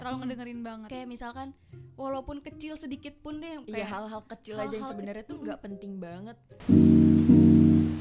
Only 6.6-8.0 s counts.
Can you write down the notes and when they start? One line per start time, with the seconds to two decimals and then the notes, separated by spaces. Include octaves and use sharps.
6.68 F#2 D#3 A#3 D#4
7.28 F#2 D#3 A#3 D#4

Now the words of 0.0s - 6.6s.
terlalu ngedengerin banget. Kayak misalkan walaupun kecil sedikit pun deh Iya kayak hal-hal kecil aja yang sebenarnya tuh nggak penting banget.